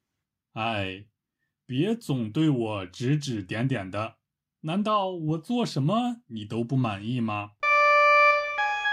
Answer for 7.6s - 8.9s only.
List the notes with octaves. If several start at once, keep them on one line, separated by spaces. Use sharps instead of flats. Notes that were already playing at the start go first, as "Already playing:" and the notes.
D5
G#5